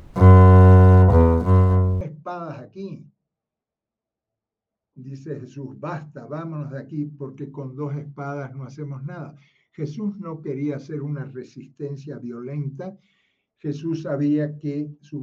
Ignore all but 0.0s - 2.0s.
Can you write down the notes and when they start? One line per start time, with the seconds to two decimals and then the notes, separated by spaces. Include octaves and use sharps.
0.17 F#2
1.11 E2
1.44 F#2